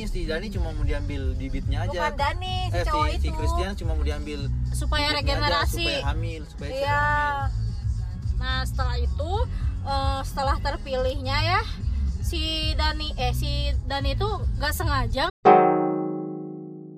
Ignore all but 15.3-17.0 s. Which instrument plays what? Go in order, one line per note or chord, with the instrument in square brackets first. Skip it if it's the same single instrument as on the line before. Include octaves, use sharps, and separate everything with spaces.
[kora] D#3 F#3 G#3 C4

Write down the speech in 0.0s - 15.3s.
si Dani cuma mau diambil bibitnya aja Bukan Dani, si eh, si, cowok si itu. Christian cuma mau diambil supaya bibitnya aja, regenerasi supaya hamil supaya Iya. hamil nah setelah itu eh, setelah terpilihnya ya si Dani eh si Dani itu nggak sengaja